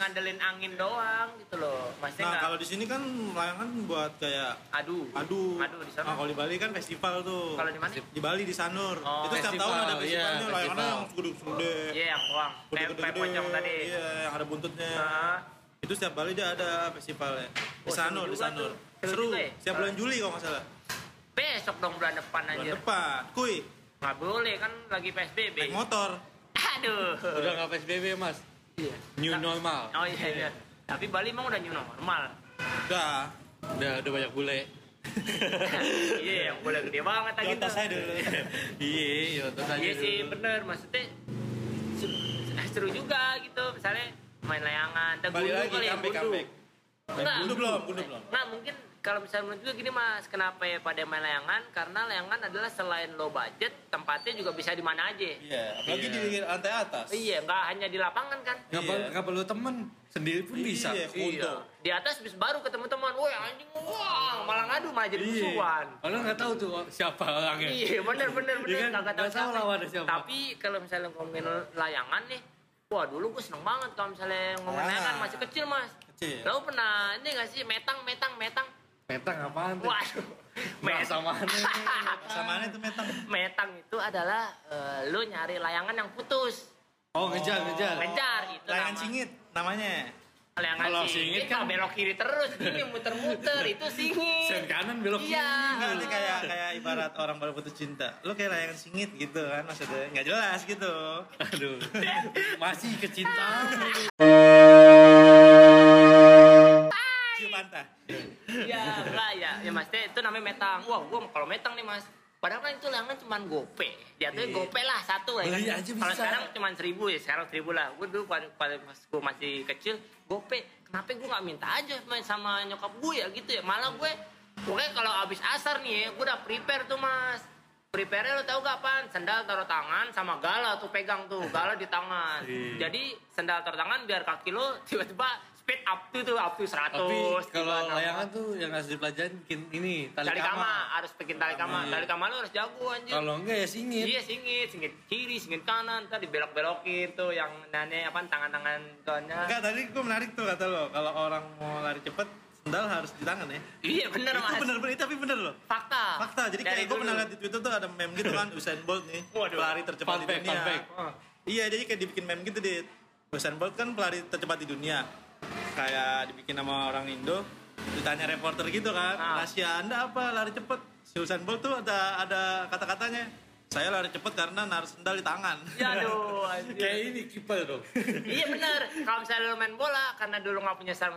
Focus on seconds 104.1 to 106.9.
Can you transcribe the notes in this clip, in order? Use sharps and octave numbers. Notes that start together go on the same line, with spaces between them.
D#3 D#4 D#5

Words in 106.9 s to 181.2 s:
Cium pantai. Iya, enggak ya. Ya maksudnya itu namanya metang. Wah, gua kalau metang nih, Mas. Padahal kan itu layangan cuma gope. Jatuhnya Iya. gope lah satu ya kan. Beli aja Kalau sekarang cuma seribu ya, sekarang seribu lah. Gue dulu pada, pada pas gue masih kecil, gope. Kenapa gue nggak minta aja main sama nyokap gue ya gitu ya. Malah gue, pokoknya kalau abis asar nih ya, gue udah prepare tuh mas. Prepare lo tau gak apaan? Sendal taruh tangan sama gala tuh pegang tuh, gala di tangan. Iya. Jadi sendal taruh tangan biar kaki lo tiba-tiba speed up tuh tuh up to 100. Tapi kalau layangan tuh yang harus dipelajarin bikin ini tali, tali kama. kama harus bikin tali kama Iya. tali kama lu harus jago anjir Kalau enggak ya singit. iya singit singit kiri singit kanan tadi belok belokin tuh yang nane apa tangan-tangan tuannya Enggak, tadi gue menarik tuh kata lo. Kalau orang mau lari cepet, sendal harus di tangan ya. iya bener itu mas bener bener tapi bener loh. fakta Fakta. Jadi kayak gue pernah lihat di Twitter tuh ada meme gitu kan Usain Bolt nih, Waduh. pelari tercepat Fun di fact, dunia. fun fact. Oh. Iya, jadi kayak dibikin meme gitu di Usain Bolt kan pelari tercepat di dunia. Kayak dibikin sama orang Indo, ditanya reporter gitu kan, Ah. rahasia Anda apa lari cepet? Si Usain Bolt tuh ada ada kata-katanya. Saya lari cepet karena naruh sendal di tangan. ya aduh anjir. Kayak ini kiper dong. iya bener kalau misalnya lo main bola karena dulu nggak punya sarung